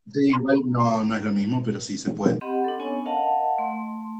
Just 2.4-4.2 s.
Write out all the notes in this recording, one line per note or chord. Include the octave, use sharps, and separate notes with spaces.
C4 G4 D#5 F#5 B5
D4 A4
B3 C#4 C#5 G#5
A#4 D#5 F5 F#5 A5
A3 C6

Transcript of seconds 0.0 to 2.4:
Sí, igual no, no es lo mismo, pero sí se puede.